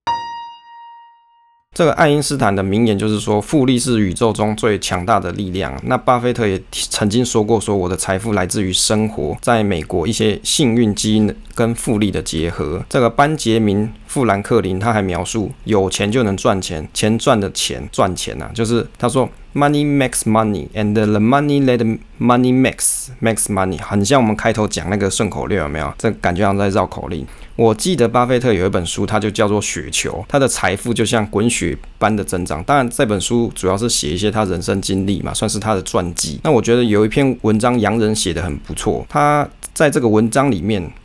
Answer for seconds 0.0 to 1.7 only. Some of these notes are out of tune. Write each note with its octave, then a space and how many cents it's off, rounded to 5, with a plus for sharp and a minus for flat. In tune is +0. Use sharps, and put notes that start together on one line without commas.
A#5 +5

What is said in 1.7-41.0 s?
这个爱因斯坦的名言就是说，复利是宇宙中最强大的力量。那巴菲特也曾经说过，说我的财富来自于生活在美国一些幸运基因跟复利的结合。这个班杰明富兰克林他还描述，有钱就能赚钱，钱赚的钱赚钱啊，就是他说。Money makes money, and the money let money makes makes money，很像我们开头讲那个顺口溜，有没有？这感觉像在绕口令。我记得巴菲特有一本书，它就叫做《雪球》，他的财富就像滚雪般的增长。当然，这本书主要是写一些他人生经历嘛，算是他的传记。那我觉得有一篇文章洋人写的很不错，他在这个文章里面。